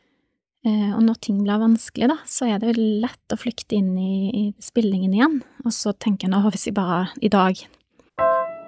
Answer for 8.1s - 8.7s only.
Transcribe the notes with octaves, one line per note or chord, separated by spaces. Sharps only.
C5 E5